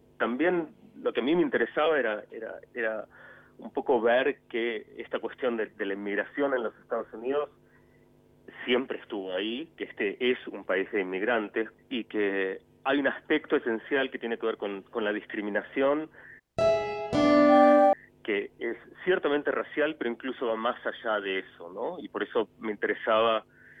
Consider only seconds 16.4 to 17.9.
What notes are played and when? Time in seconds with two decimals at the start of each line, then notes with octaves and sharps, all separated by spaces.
16.59 G#4 E5
17.13 B3 D4 D5
17.49 G5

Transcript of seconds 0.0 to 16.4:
también lo que a mí me interesaba era, era, era un poco ver que esta cuestión de, la inmigración en los Estados Unidos siempre estuvo ahí, que este es un país de inmigrantes y que hay un aspecto esencial que tiene que ver con, con la discriminación